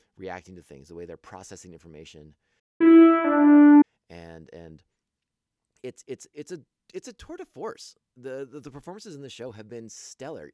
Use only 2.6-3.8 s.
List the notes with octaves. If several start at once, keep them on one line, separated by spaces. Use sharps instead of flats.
E4
D4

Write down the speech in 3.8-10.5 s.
and and it's it's it's a it's a tour de force. The, the the performances in the show have been stellar.